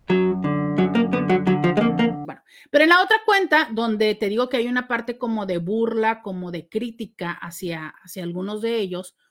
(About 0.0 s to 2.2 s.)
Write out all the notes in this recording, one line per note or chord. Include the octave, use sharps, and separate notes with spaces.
F#2 F#3
D3
F#2 F#3
A#3
D3 B3
F#3
D3 F#3
F3
G#3
F2 A#3
A#3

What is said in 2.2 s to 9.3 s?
Bueno, pero en la otra cuenta, donde te digo que hay una parte como de burla, como de crítica hacia, hacia algunos de ellos